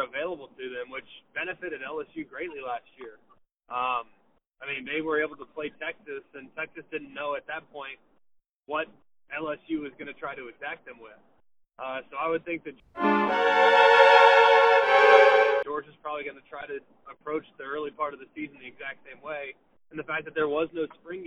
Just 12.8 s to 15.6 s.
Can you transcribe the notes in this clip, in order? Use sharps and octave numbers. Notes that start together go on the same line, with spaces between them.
G#3 D4 F4
A#4 C#5 F#5 A5
G#4 A4 B4 C#5 G5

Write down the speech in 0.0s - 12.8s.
available to them, which benefited LSU greatly last year. Um, I mean, they were able to play Texas, and Texas didn't know at that point what LSU was going to try to attack them with. Uh, so I would think that